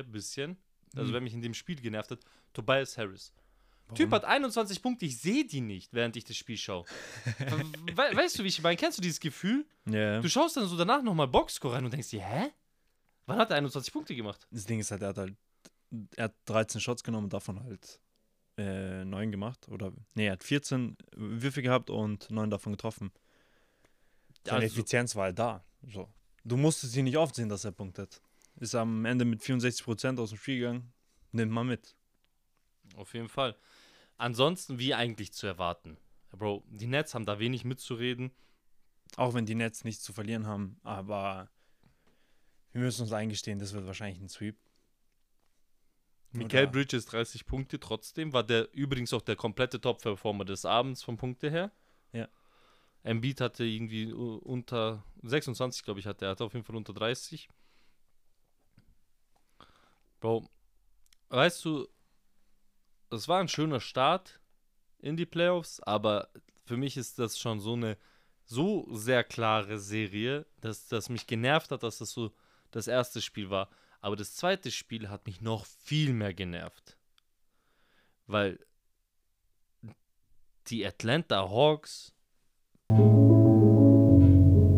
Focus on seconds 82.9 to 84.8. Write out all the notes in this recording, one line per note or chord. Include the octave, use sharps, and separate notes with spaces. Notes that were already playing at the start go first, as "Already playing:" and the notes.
Already playing: A2
G#3
C#4
E4
A2
G#3
C#4
E4
F#1
F#2
D3
G#3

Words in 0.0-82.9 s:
Bisschen. Also, Hm. wer mich in dem Spiel genervt hat? Tobias Harris. Typ hat 21 Punkte, ich sehe die nicht, während ich das Spiel schaue. We weißt du, wie ich meine? Kennst du dieses Gefühl? Ja. Du schaust dann so danach nochmal Boxscore rein und denkst dir, hä? Wann hat er 21 Punkte gemacht? Das Ding ist halt, er hat halt, er hat 13 Shots genommen und davon halt äh, 9 gemacht. Oder, nee, er hat 14 Würfe gehabt und 9 davon getroffen. Seine Also- Effizienz war halt da. So. Du musstest ihn nicht oft sehen, dass er punktet. Ist am Ende mit 64% aus dem Spiel gegangen. Nimmt mal mit. Auf jeden Fall. Ansonsten, wie eigentlich zu erwarten. Bro, die Nets haben da wenig mitzureden. Auch wenn die Nets nichts zu verlieren haben, aber wir müssen uns eingestehen, das wird wahrscheinlich ein Sweep. Michael Oder- Bridges 30 Punkte trotzdem. War der übrigens auch der komplette Top-Performer des Abends vom Punkte her. Ja. Embiid hatte irgendwie unter 26, glaube ich, hatte er. hatte auf jeden Fall unter 30. Bro, weißt du, es war ein schöner Start in die Playoffs, aber für mich ist das schon so eine so sehr klare Serie, dass das mich genervt hat, dass das so das erste Spiel war. Aber das zweite Spiel hat mich noch viel mehr genervt. Weil die Atlanta Hawks,